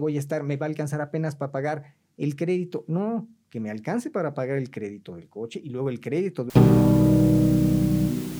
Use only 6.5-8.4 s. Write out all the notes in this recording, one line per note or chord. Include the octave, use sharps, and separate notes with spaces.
B1 B2 D#3 G3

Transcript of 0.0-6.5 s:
voy a estar, me va a alcanzar apenas para pagar el crédito. No, que me alcance para pagar el crédito del coche y luego el crédito de